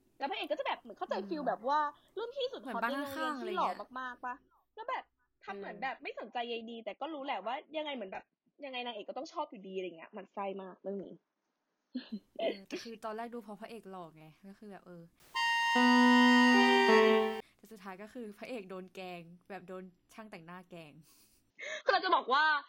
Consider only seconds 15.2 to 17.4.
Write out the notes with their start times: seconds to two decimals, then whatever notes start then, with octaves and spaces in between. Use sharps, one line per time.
15.35 A#5 C6
15.76 B3
16.52 G4
16.88 A3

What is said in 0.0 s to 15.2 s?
แล้วพระเอกก็จะแบบเหมือนเข้าใจอืมฟิลแบบว่ารุ่นพี่สุดเหมืฮออนตบ้านในโรงเรียนข้างๆอะไรที่หล่อเงี้ยมากๆปะแล้วแบบทำเหมือนแบบไม่สนใจใยดี แต่ก็รู้แหละว่ายังไงเหมือนแบบยังไงนางเอกก็ต้องชอบอยู่ดีอะไรเงี้ยมันไส้มากเรื่องนี้เออแต่คือตอนแรกดูเพราะพระเอกหล่อไงก็คือแบบเออ